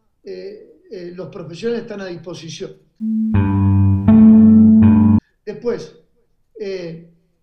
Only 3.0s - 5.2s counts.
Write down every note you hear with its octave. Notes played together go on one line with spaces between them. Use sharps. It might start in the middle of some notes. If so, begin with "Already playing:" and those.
Already playing: A3
G2
G2 A3
G2